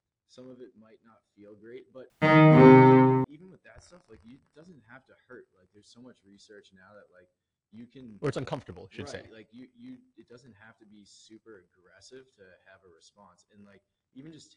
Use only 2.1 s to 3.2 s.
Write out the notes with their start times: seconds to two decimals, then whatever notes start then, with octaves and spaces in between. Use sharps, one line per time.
2.22 D#3
2.52 C3